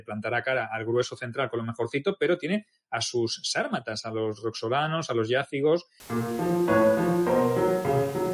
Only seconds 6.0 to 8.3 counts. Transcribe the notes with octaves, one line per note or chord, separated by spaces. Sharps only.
A#2
F3
A2 B4 C#5
F3
B2 A#4 C5
F#3
C#3
F#3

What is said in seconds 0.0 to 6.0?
plantará cara al grueso central con lo mejorcito, pero tiene a sus sármatas, a los roxolanos, a los yácigos,